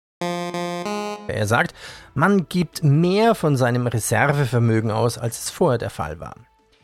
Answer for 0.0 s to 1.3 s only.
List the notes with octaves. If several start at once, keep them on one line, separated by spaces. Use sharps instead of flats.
F3
F3
G#3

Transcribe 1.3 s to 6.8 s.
Er sagt, man gibt mehr von seinem Reservevermögen aus, als es vorher der Fall war.